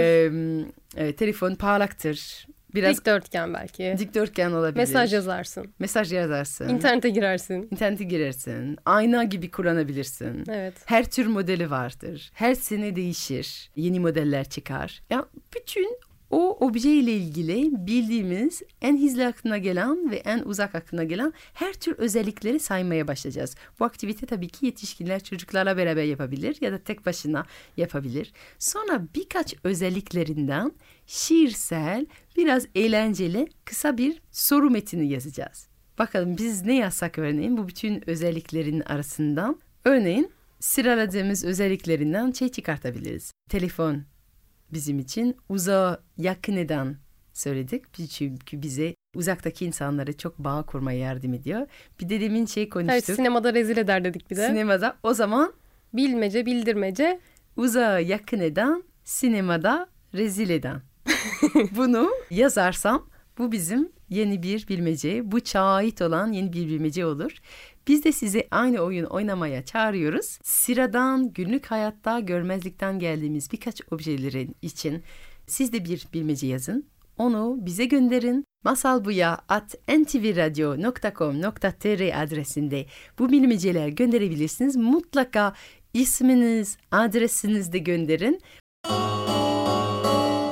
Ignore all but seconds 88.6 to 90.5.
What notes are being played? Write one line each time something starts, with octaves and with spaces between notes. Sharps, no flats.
E4
G#2 F#4
G#3 D4 E4
G#2 F#4
G#3 D4 C#5 E5